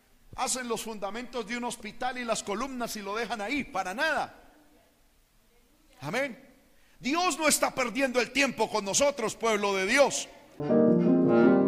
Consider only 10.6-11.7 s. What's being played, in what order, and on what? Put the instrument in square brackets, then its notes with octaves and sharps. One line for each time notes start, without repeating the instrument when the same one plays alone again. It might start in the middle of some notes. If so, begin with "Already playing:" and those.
Already playing: [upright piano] D3
G3 A#3 D#4
F3
G#3 C4
[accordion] A#2 [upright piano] D#3
[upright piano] G3 C4 G4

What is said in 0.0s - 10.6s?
hacen los fundamentos de un hospital y las columnas y lo dejan ahí, para nada. Amén. Dios no está perdiendo el tiempo con nosotros, pueblo de Dios.